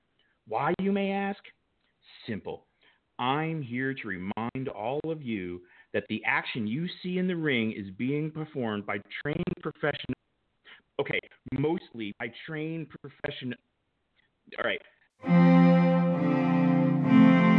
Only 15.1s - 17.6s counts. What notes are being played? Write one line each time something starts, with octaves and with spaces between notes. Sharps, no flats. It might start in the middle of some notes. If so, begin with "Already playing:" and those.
F3 C4
D3 F3 C4
C3 F3 A3 C4